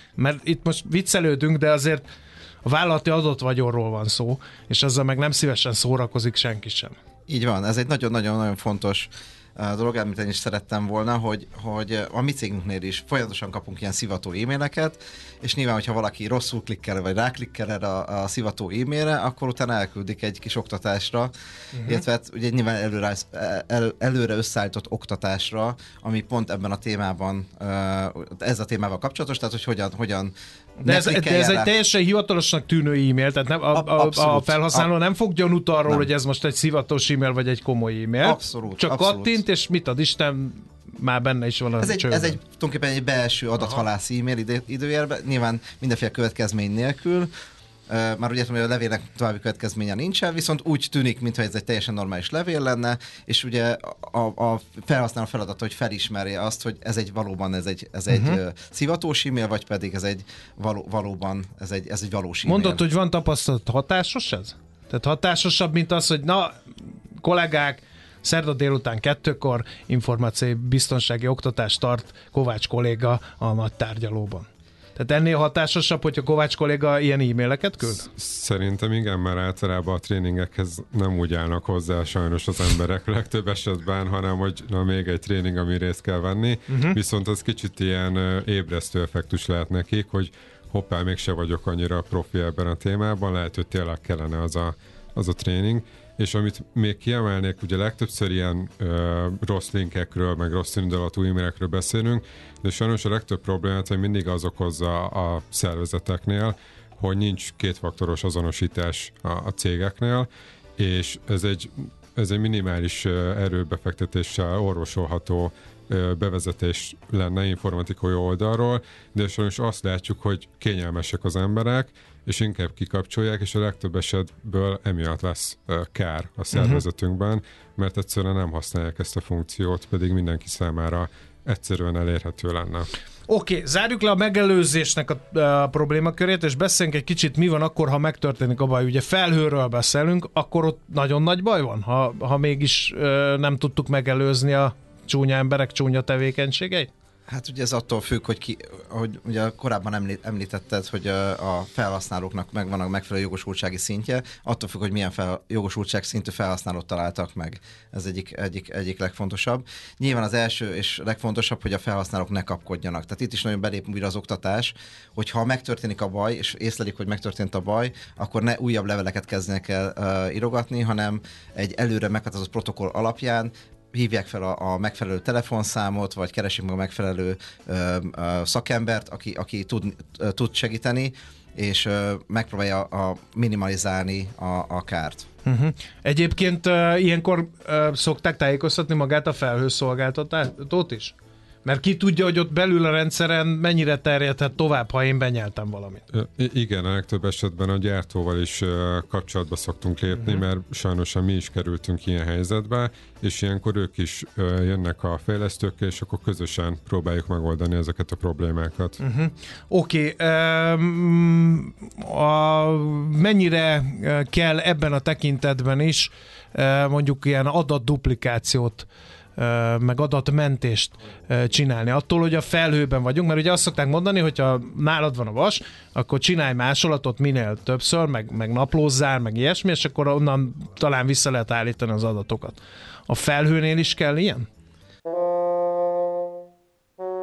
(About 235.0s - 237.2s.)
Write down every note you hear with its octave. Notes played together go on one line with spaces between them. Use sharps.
E3
F3
F#3